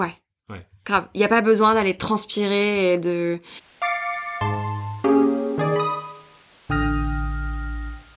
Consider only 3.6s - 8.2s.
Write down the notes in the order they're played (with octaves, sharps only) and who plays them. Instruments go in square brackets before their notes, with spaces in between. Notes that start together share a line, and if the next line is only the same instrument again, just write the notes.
[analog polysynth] F5 D6 A6 C7 C#7
G#2 A5 C6
A#3 C#4 G4 G#4
D#3 G#4 D5
B5 D#6
[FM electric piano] A1 D3 G5 D#6 F6 A#6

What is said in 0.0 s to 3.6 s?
Ouais. Grave. Il y a pas besoin d'aller transpirer et de